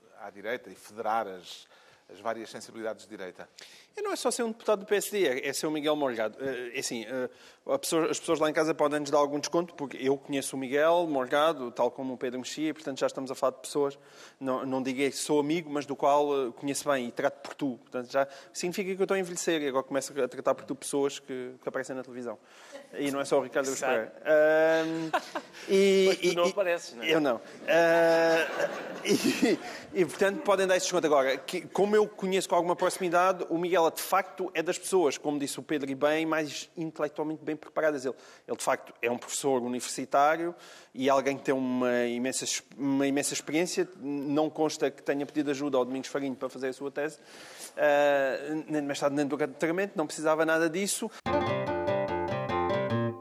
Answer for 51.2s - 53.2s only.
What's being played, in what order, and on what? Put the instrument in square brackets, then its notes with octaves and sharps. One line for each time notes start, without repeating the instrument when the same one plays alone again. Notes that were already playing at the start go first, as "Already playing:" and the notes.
[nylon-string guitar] F2 C4
D4
C4
C3 G3
F2 D4
C3 G3
F2
C3 G3
F2 C4
C3 G3
A#2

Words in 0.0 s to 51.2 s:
à direita e federar as, as várias sensibilidades de direita? E não é só ser um deputado do PSD, é é ser o Miguel Morgado. Eh, É assim, eh, a pessoa- as pessoas lá em casa podem nos dar algum desconto, porque eu conheço o Miguel Morgado, tal como o Pedro Mexia, e portanto já estamos a falar de pessoas, não, não digo que sou amigo, mas do qual eh, conheço bem e trato por tu. Portanto, já significa que eu estou a envelhecer e agora começo a tratar por tu pessoas que, que aparecem na televisão. E não é só o Ricardo. Pereira. Ahm, e, Mas tu não e- apareces, não é? Eu não. Ah, e, e, portanto, podem dar esse desconto. Agora, que, como eu conheço com alguma proximidade, o Miguel, de facto, é das pessoas, como disse o Pedro e bem, mais intelectualmente bem preparadas. Ele, ele, de facto, é um professor universitário e alguém que tem uma imensa, uma imensa experiência. Não consta que tenha pedido ajuda ao Domingos Farinho para fazer a sua tese. Ah, nem de mestrado nem de doutoramento, não precisava nada disso.